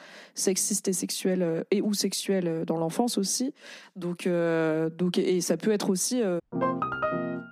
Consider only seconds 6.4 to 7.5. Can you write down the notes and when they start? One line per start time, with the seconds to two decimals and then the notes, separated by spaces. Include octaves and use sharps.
6.52 C3 F3 A#3
6.61 C5 C6
6.81 C2 D#6
6.92 F6
7.02 D#5 D#6
7.11 C3 F3 A#3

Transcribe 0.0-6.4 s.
sexistes et sexuelles et ou sexuelles dans l'enfance aussi. Donc, donc et ça peut être aussi